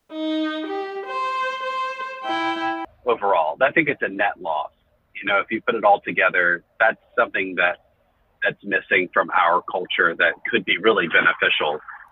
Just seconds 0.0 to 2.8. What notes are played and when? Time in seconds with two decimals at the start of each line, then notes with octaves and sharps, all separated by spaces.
0.12 D#4
0.67 G4
1.06 C5
1.64 C5
2.24 E4 G5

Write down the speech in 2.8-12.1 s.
overall. I think it's a net loss. You know, if you put it all together, that's something that that's missing from our culture that could be really beneficial,